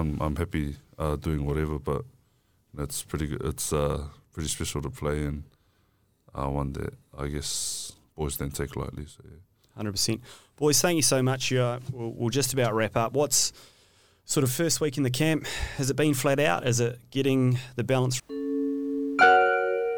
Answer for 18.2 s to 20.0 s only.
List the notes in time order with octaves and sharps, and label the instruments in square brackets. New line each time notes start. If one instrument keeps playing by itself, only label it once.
[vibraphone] C#4 A4
[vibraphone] F#4 C#5 [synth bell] A#4 F#5 D7 [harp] F6 F#6